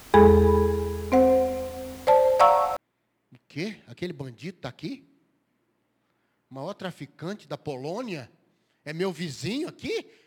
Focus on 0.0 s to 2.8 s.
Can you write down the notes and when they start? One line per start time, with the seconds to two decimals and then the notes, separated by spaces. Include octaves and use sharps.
0.14 E2 G#3 G#4 A4 B5
1.12 C4 C5 F#5
2.07 C5 D5 A5
2.40 D5 F5 F#5 A#5 C#6 E6